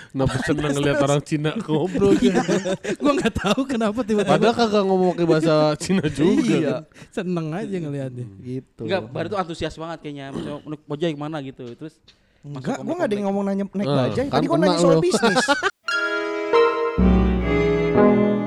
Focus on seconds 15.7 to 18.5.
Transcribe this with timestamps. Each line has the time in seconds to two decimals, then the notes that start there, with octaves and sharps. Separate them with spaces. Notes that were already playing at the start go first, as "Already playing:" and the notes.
15.88 E4 G#4 D#5 F6 G#6
16.53 A#4 C6 E6
16.98 B1 A2 F#4 G4
17.40 E3 D4 G#4
17.95 B2 G#3 D4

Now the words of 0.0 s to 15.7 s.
Kenapa seneng ngeliat orang Cina ngobrol gitu? Gua nggak tahu kenapa tiba-tiba Padahal kagak ngomong pakai bahasa Cina juga. Iya. seneng aja ngeliatnya. Gitu. Enggak, Bari tuh antusias banget kayaknya Maksudnya, "Naik bojai ke mana gitu Terus Enggak, gue gak ada yang ngomong nanya naik Eh, bajai. kan Tadi gue kena nanya soal bisnis,